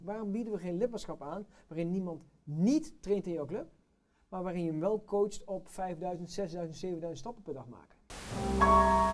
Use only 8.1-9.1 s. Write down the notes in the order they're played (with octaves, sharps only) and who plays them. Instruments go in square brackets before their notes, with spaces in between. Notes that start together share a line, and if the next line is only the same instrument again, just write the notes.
[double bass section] C2 A2 G3
[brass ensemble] E5 A#5 [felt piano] C#6 G#6